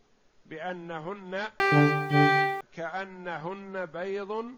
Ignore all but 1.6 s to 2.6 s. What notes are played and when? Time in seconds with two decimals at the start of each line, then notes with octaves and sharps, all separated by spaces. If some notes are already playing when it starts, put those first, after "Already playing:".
Already playing: G4
1.72 D3
2.11 D3 G4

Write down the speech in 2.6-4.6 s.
كأنهن بيض